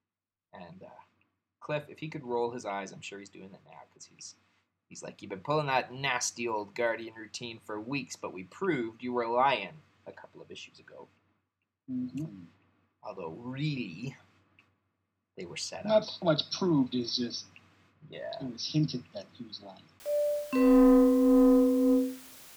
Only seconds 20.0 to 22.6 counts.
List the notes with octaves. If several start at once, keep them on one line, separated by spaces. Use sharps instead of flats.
D5
C4 B4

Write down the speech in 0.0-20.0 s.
And uh, Cliff, if he could roll his eyes, I'm sure he's doing it now because he's he's like, you've been pulling that nasty old guardian routine for weeks, but we proved you were lying a couple of issues ago. Mhm. Although really, they were set up. Not so much proved is just Yeah. it was hinted that he was lying.